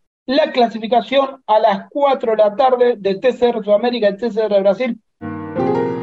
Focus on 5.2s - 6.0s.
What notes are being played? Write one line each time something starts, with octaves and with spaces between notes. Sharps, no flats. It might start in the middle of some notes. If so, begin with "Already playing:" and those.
Already playing: G2 D#3 A#3
C2 A#2 F3 C4 G4
G#4
A#4